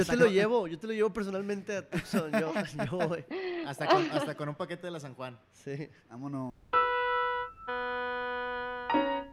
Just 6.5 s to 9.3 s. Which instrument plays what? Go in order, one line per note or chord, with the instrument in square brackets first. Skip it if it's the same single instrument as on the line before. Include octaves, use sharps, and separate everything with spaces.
[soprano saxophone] B4 [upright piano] E6
[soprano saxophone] B3
[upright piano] C#4 A#5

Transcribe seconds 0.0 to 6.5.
Yo te lo llevo, yo te lo llevo personalmente a Tucson. Yo, yo voy. Hasta con, hasta con un paquete de la San Juan. Sí, Vámonos.